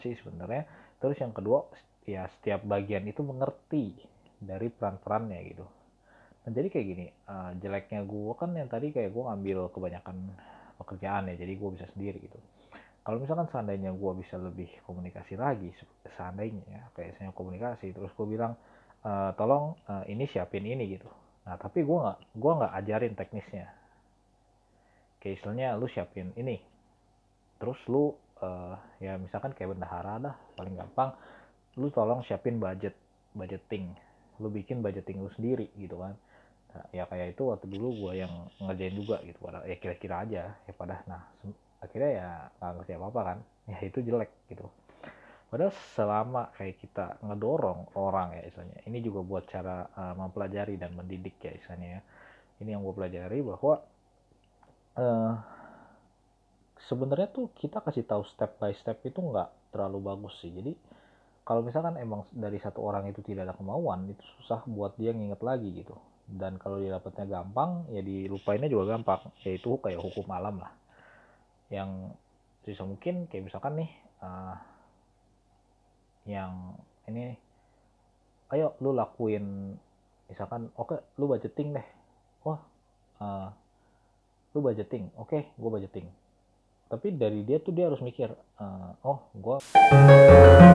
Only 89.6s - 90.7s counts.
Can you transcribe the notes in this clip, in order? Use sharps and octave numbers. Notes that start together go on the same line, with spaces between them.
G5
C#3
C#5
F2
F#6
F3